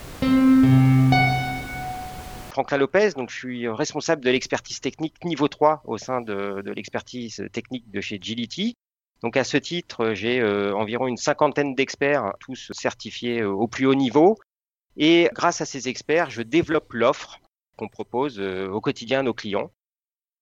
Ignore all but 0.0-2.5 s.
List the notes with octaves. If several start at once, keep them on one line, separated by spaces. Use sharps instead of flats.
C4
C3
F#5